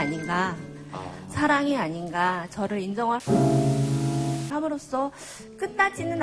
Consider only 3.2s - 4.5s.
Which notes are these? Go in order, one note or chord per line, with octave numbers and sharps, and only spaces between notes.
C2 C#3 G3 A3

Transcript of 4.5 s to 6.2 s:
함으로써 끝나지는